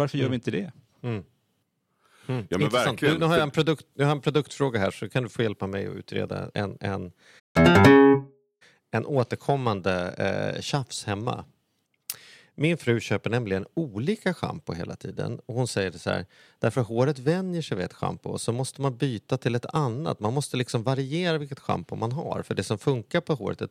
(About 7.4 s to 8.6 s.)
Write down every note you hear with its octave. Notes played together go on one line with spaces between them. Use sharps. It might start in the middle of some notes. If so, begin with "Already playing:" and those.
E2
F3
G2
C#3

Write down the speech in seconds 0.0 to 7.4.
Varför gör vi inte det? Ja men Intressant. verkligen. Nu, nu, har jag en produkt, nu har jag en produktfråga här så kan du få hjälpa mig att utreda en, en,